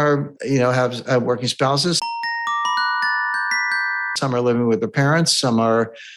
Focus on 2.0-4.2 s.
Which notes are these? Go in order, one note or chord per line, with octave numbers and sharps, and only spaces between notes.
A#5
A#6
D6
B5
F#6
A6
G6
B6
G6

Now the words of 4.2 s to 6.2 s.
Some are living with their parents. Some are